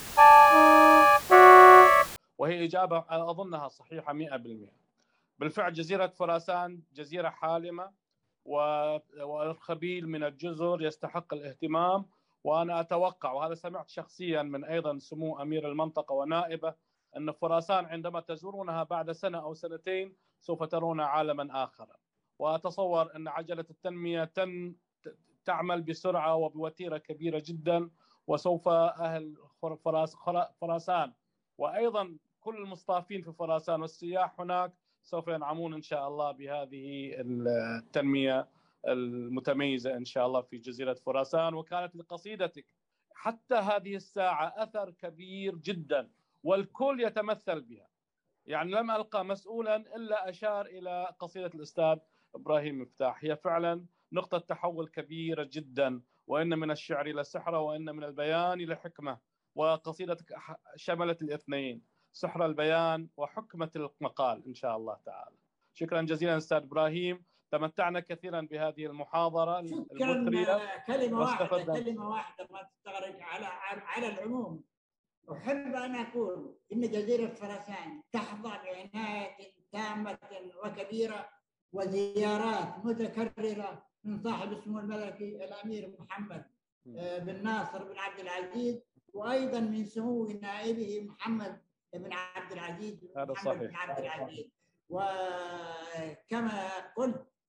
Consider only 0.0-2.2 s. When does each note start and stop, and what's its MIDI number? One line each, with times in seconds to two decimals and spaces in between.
0.18 1.16 74
0.18 1.16 80
0.18 0.44 81
0.53 1.00 63
1.31 1.85 66
1.31 2.01 73
1.31 2.01 74
1.31 2.01 76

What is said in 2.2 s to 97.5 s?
وهي إجابة أظنها صحيحة 100% بالفعل جزيرة فراسان جزيرة حالمة والخبيل من الجزر يستحق الاهتمام وأنا أتوقع وهذا سمعت شخصيا من أيضا سمو أمير المنطقة ونائبة أن فراسان عندما تزورونها بعد سنة أو سنتين سوف ترون عالما اخر واتصور أن عجلة التنمية تن تعمل بسرعة وبوتيرة كبيرة جدا وسوف أهل فراس فراسان. وأيضا كل المصطافين في فراسان والسياح هناك سوف ينعمون إن شاء الله بهذه التنمية المتميزة إن شاء الله في جزيرة فراسان. وكانت لقصيدتك حتى هذه الساعة أثر كبير جدا والكل يتمثل بها. يعني لم ألقى مسؤولا إلا أشار إلى قصيدة الأستاذ إبراهيم مفتاح. هي فعلا نقطة تحول كبيرة جدا وإن من الشعر إلى سحره وإن من البيان إلى حكمة وقصيدتك شملت الاثنين سحر البيان وحكمة المقال إن شاء الله تعالى. شكرا جزيلا أستاذ إبراهيم. تمتعنا كثيرا بهذه المحاضرة المثرية. شكرا كلمة واحدة واستفدنا. كلمة واحدة ما تستغرق على على العموم. أحب أن أقول إن جزيرة فرسان تحظى بعناية تامة وكبيرة وزيارات متكررة من صاحب السمو الملكي الأمير محمد آه، بن ناصر بن عبد العزيز وأيضا من سمو نائبه محمد بن عبد العزيز هذا صحيح. بن عبد العزيز. وكما قلت